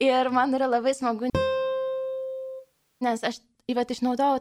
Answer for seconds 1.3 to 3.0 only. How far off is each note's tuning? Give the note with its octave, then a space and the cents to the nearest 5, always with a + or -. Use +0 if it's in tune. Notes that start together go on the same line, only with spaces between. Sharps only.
C5 +5